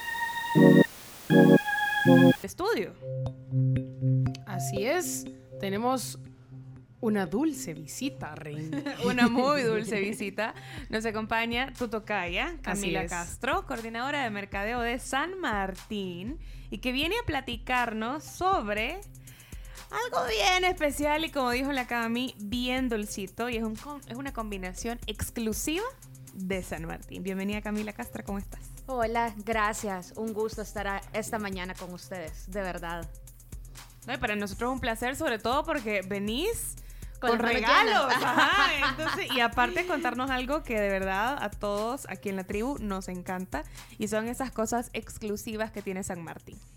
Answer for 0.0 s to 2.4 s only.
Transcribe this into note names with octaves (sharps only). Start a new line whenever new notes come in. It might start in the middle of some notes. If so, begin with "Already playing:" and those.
Already playing: A#5
D#3 F#3 A#3 C#4
D#3 F#3 A#3 C#4 G#5
C3 F3 C4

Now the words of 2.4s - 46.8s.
estudio. Así es, tenemos una dulce visita, Reina. Una muy dulce visita. Nos acompaña tu tocaya, Camila. Castro, coordinadora de mercadeo de San Martín, y que viene a platicarnos sobre algo bien especial y como dijo la Cami, bien dulcito, y es, un es una combinación exclusiva de San Martín. Bienvenida Camila Castro, ¿cómo estás? Hola, gracias. Un gusto estar esta mañana con ustedes, de verdad. No, y para nosotros es un placer, sobre todo porque venís con, regalos. Ajá, entonces, y aparte contarnos algo que de verdad a todos aquí en la tribu nos encanta y son esas cosas exclusivas que tiene San Martín.